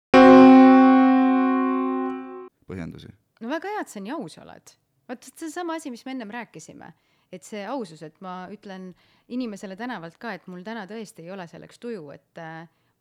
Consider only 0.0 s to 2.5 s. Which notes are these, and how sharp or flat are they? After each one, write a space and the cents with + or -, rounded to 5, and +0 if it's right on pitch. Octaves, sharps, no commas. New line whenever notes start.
C4 +0 F#4 +0